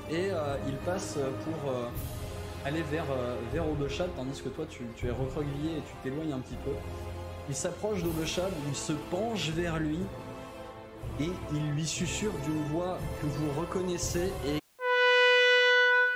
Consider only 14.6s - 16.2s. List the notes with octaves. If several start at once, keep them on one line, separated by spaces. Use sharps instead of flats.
B4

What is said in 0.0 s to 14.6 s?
et euh, il passe pour euh, aller vers euh, vers tandis que toi tu, tu es recroquevillé et tu t'éloignes un petit peu. Il s'approche d'Obeshad, il se penche vers lui. Et il lui susurre d'une voix que vous reconnaissez et